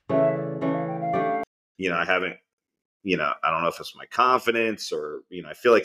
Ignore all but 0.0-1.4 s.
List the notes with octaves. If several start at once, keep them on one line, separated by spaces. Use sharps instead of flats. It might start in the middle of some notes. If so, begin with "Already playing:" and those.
C#3 E3 A3 E5
D5
C#3 E3 A3 D5
F5
G5
F5
A3 D4 G4 D5